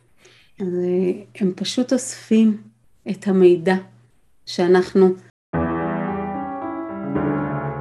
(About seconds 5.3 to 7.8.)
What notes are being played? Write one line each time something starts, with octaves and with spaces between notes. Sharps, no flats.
E2 E3 E4
G3
G4
C#4
E4
G3
C#3
D2 D3 C#4
C#3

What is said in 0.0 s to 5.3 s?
אז אה, הם פשוט אוספים את המידע שאנחנו